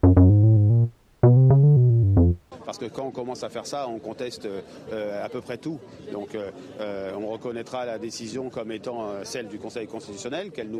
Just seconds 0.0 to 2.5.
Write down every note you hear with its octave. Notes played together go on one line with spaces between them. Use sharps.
F#2
F#2
G#2
A2
G#2
A#2
B2
C3
C#3
D3
B2
A#2
G2
F2